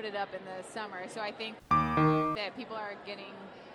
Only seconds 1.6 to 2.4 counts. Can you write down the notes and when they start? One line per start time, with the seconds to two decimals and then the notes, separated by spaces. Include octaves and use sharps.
1.71 D#2 D6
1.97 D#3